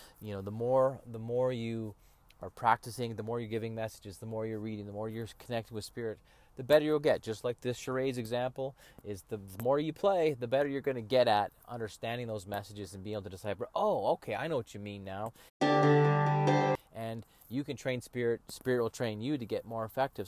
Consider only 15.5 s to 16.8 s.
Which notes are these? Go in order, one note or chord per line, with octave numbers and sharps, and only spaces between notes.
D3 D4 G4
D3
G3
G3
D3 G4 C5